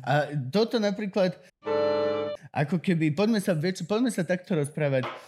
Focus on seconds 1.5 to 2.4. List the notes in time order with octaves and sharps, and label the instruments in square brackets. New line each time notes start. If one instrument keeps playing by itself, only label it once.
[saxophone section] G#2 D3 A4 [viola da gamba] D5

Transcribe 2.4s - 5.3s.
ako keby, poďme sa, vieš, poďme sa takto rozprávať,